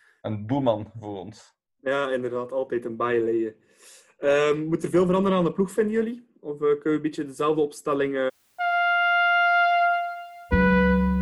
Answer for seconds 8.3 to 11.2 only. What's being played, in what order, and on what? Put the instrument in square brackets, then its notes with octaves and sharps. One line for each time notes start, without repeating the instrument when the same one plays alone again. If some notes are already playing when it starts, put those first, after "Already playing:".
[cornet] F5
[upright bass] C#2 F#3 [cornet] B4